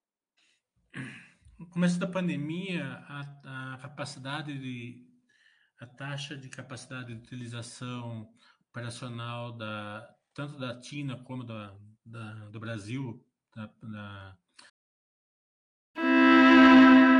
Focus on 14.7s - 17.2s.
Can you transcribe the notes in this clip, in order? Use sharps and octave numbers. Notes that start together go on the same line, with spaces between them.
C4 E4